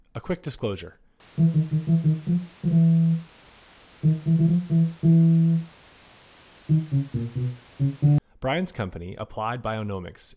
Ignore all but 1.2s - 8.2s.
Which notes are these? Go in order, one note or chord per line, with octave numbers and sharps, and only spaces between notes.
E3
D#3
D#3
E3
D#3
F3
F3
E3
D#3
E3
E3
F3
E3
E3
D#3
C#3
A#2
B2
C#3
D3